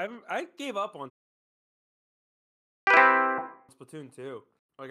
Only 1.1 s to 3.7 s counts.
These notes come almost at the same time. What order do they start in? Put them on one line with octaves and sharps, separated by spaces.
G4 B4 E4 C4